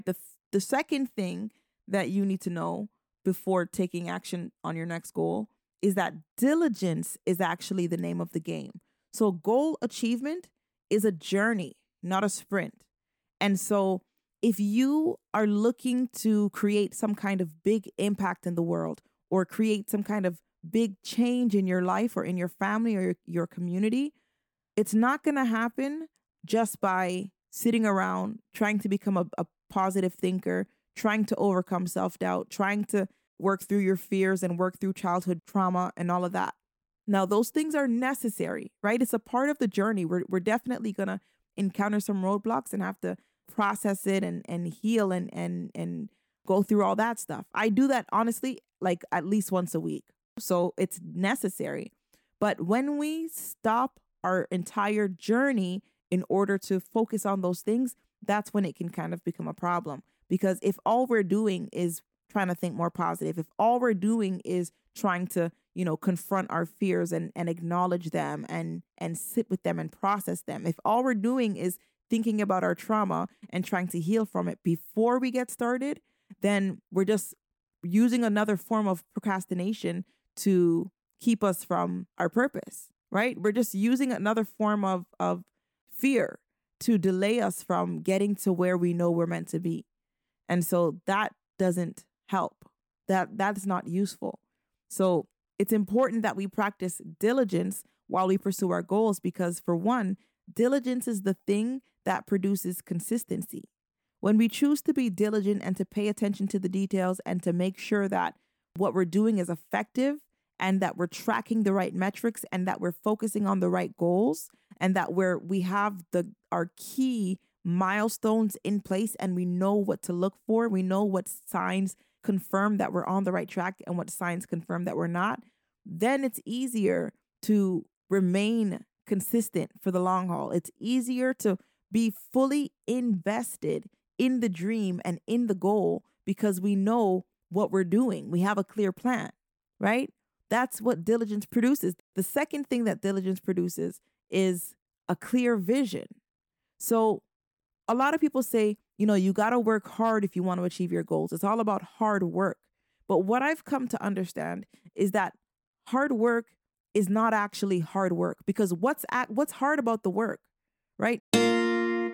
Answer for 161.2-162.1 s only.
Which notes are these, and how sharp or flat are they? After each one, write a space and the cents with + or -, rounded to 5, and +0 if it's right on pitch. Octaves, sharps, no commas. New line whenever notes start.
A#3 -10 F4 +0